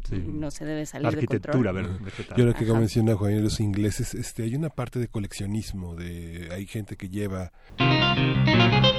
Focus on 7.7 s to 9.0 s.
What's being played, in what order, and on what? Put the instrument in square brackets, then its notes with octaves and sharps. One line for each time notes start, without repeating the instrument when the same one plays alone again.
[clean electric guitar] C3 D#3 F4
D#4
C2 F4
C3 D#3
C2
D#4
A#2 F#3
F4
C2 G#4
C5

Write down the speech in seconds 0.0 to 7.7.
no se debe salir de control. Yo lo que menciona Juan, los ingleses, este, hay una parte de coleccionismo, de hay gente que lleva